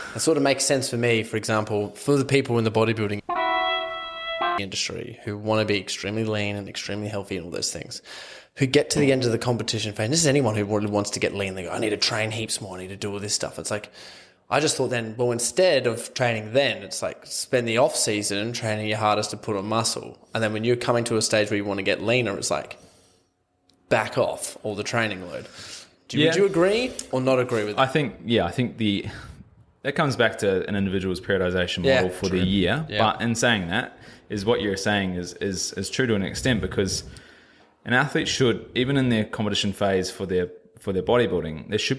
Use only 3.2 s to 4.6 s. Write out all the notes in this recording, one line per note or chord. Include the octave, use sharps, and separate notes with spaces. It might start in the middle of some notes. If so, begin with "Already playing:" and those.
F4
E4 F#4 E5
E5
F4 G4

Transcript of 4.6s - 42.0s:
industry who want to be extremely lean and extremely healthy and all those things, who get to the end of the competition phase. This is anyone who really wants to get lean. They go, I need to train heaps more. I need to do all this stuff. It's like, I just thought then, well, instead of training then, it's like spend the off season training your hardest to put on muscle. And then when you're coming to a stage where you want to get leaner, it's like back off all the training load. Do, Yeah. Would you agree or not agree with that? I think, yeah, I think the that comes back to an individual's periodization Yeah, model for true. the year. Yeah. But in saying that, is what you're saying is is is true to an extent because an athlete should, even in their competition phase for their for their bodybuilding, there should